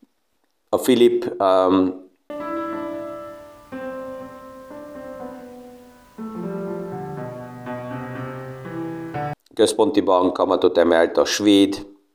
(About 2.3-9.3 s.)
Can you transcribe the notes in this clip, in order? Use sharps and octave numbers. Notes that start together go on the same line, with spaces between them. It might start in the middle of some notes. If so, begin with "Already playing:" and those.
Already playing: D4
E4
E4
D4
C4
C4
D4
C4
B3
A3
F3
G3
F3
D3
B2
B2
C3
C3
E3
D3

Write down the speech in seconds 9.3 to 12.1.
központi bank kamatot emelt, a svéd,